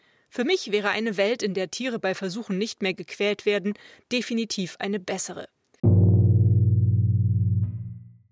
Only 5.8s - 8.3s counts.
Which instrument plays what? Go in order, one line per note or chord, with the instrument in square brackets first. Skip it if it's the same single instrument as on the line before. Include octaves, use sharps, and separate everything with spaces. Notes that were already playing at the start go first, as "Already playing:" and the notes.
[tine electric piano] G2 A#2 F3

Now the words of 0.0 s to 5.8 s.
Für mich wäre eine Welt, in der Tiere bei Versuchen nicht mehr gequält werden, definitiv eine bessere.